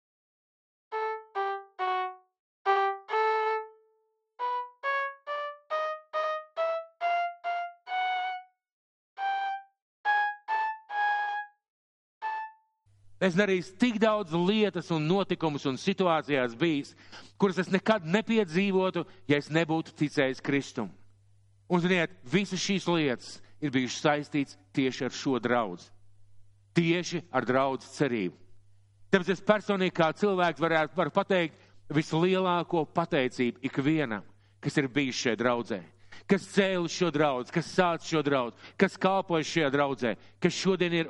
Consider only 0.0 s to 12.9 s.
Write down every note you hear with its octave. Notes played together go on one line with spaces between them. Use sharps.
A4
G4
F#4
G4
A4
B4
C#5
D5
D#5
D#5
E5
F5
F5
F#5
G5
G#5
A5
G#5
A5